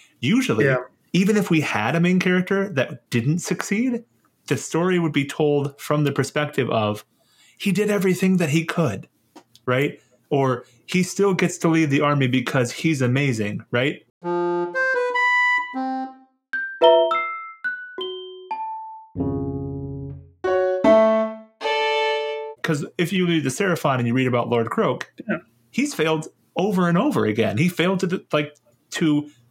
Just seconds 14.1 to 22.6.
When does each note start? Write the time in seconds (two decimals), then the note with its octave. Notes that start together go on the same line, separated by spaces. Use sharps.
14.24 F3
14.74 C5
14.94 B4
15.14 B5
15.75 C4
16.53 G6
16.81 F4 B4 E5 A#5 G7
17.11 E6 C7
17.64 F#6
17.98 F#4 G7
18.51 A5
19.15 G#1 F2 C#3
20.44 F#4 C#5
20.84 A3 A4 E5
21.61 A4 D5